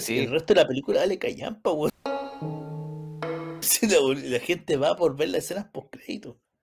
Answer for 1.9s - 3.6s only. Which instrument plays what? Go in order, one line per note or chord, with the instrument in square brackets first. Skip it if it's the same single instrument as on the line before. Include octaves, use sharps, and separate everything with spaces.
[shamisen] C#4
[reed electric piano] D#3 A4
[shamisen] E3